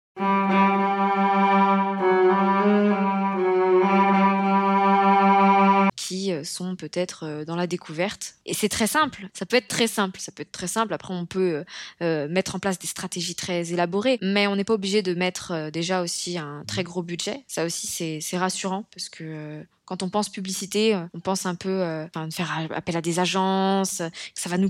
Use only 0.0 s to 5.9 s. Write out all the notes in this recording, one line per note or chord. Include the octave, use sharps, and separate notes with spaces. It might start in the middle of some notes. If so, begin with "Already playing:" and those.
G3
G3
G3
F#3
G3
G#3
G3
F#3
G3
G3
G3